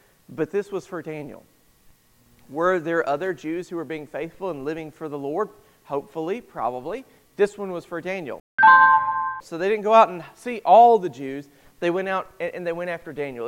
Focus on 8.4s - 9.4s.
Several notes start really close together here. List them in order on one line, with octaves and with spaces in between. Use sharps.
G6 A5 C6